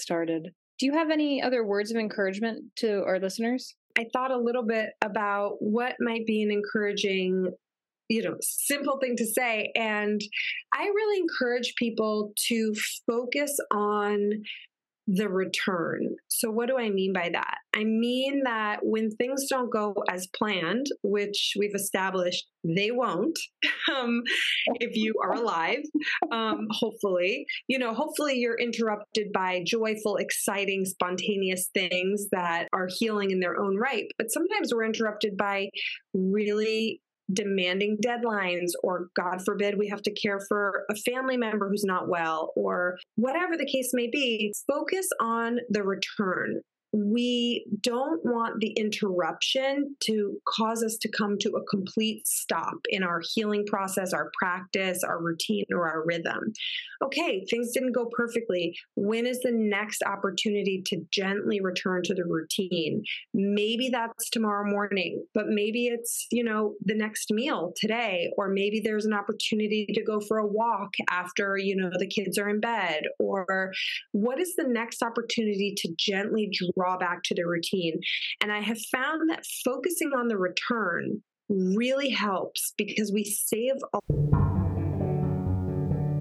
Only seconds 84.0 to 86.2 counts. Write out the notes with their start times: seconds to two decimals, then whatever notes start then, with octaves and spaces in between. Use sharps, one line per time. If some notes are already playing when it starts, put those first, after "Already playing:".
84.10 D3
84.32 F#2 D3
84.54 F#2 E3
84.66 D3
84.77 D3 E3
84.93 G3
85.00 D3 F#3
85.23 F#2
85.46 F#2
85.68 D3
85.91 D3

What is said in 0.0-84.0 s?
started. Do you have any other words of encouragement to our listeners? I thought a little bit about what might be an encouraging you know simple thing to say and i really encourage people to focus on the return. So, what do I mean by that? I mean that when things don't go as planned, which we've established they won't, um, if you are alive, um, hopefully, you know, hopefully you're interrupted by joyful, exciting, spontaneous things that are healing in their own right. But sometimes we're interrupted by really demanding deadlines, or God forbid, we have to care for a family member who's not well, or whatever the case may be, focus on the return. We don't want the interruption to cause us to come to a complete stop in our healing process, our practice, our routine, or our rhythm. Okay, things didn't go perfectly. When is the next opportunity to gently return to the routine? Maybe that's tomorrow morning, but maybe it's, you know, the next meal today, or maybe there's an opportunity to go for a walk after, you know, the kids are in bed, or what is the next opportunity to gently draw draw back to the routine. And I have found that focusing on the return really helps because we save a